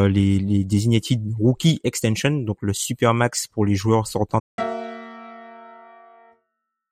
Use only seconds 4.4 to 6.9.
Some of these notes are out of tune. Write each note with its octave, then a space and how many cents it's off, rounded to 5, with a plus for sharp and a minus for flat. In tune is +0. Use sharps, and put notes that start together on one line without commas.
A#3 -25 F#4 +0 E5 +0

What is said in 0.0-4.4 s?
les, les designated rookie extension, donc le super max pour les joueurs sortant